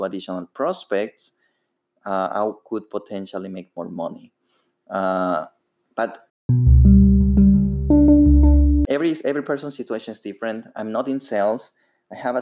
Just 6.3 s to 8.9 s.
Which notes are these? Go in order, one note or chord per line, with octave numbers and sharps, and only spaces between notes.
B2
C#2
G3
C#2
C#2
G3
C#2
C#2
D4
D4
C#2
D4